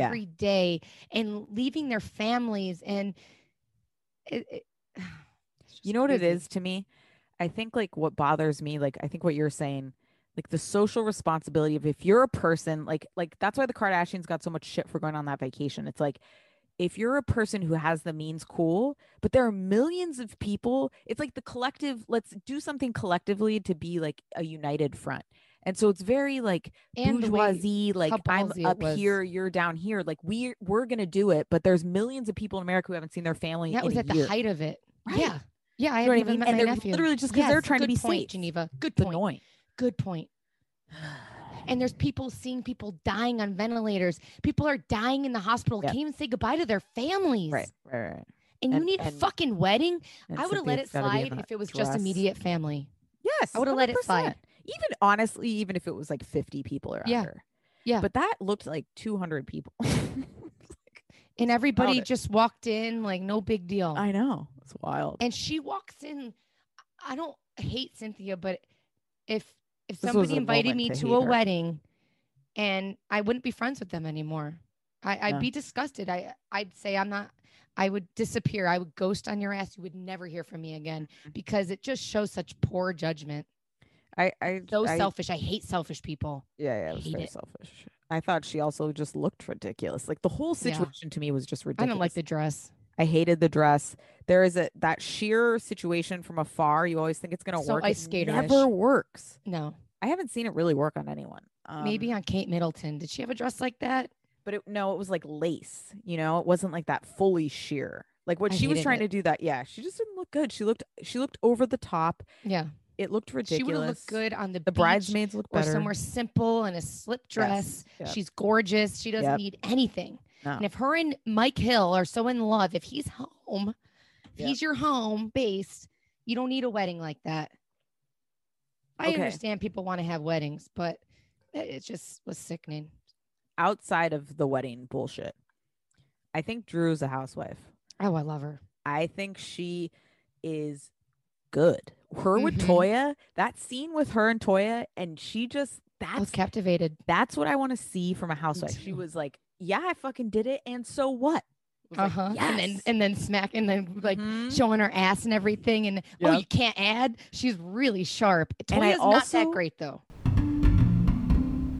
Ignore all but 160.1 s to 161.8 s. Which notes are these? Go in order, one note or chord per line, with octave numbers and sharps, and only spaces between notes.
G2
D4
G1 F2
A#2 F3
A3 B3
D2 C4